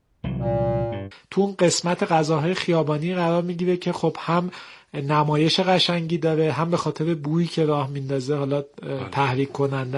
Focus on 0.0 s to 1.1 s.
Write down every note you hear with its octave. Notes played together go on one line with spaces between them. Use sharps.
C2 E3 F#3
A#2
G2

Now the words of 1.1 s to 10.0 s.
تو اون قسمت غذاهای خیابانی قرار می‌گیره که خب هم نمایش قشنگی داره هم به خاطر بویی که راه میندازه حالا آره. تحریک کننده